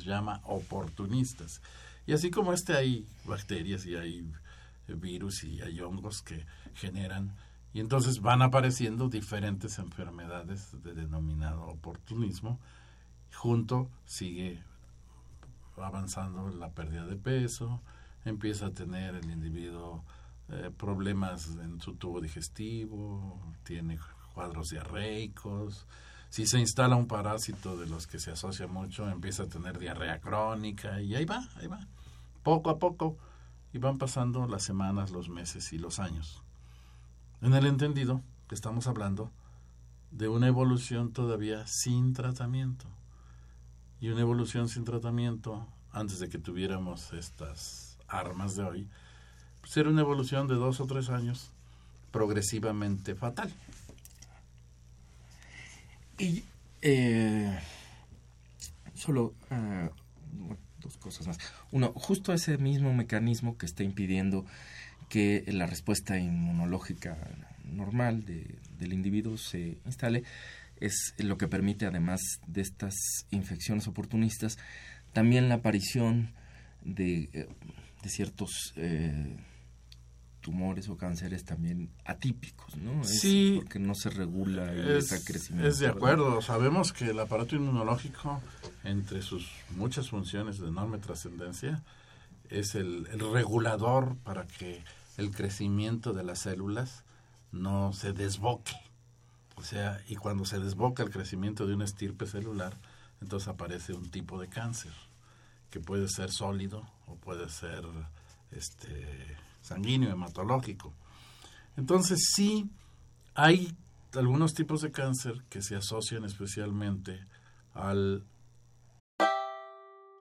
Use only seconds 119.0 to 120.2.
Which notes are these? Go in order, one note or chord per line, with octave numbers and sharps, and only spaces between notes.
G4 E5 G5